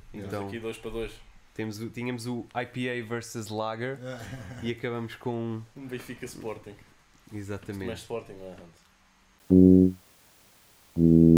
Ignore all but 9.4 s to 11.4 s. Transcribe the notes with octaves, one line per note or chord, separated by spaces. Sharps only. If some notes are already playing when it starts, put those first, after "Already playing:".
F#2
E2